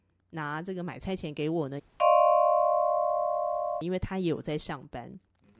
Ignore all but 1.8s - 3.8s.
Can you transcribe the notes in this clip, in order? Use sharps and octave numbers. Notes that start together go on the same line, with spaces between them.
D5 D#5 F5 C6 C#6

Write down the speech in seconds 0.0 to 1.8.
拿这个买菜钱给我呢？